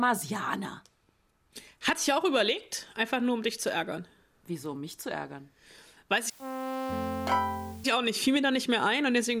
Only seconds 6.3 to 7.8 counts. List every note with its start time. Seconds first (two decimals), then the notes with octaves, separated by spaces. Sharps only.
6.42 C4
6.89 F2 A3
7.27 C3 G5 B5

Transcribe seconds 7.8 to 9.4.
ich auch nicht, fiel mir da nicht mehr ein und deswegen